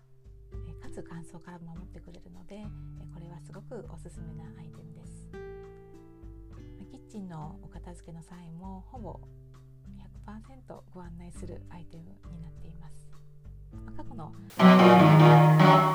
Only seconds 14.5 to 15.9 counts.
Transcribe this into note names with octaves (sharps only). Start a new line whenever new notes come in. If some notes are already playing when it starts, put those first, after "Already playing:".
B2 F#3
A#2
G#2 D#3
A#2
F#2 F#3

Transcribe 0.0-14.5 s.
えかつ乾燥から守ってくれるので、えこれはすごくおすすめなアイテムです。キッチンのお片付けの際もほぼ 100%ご案内するアイテムになっています。過去の、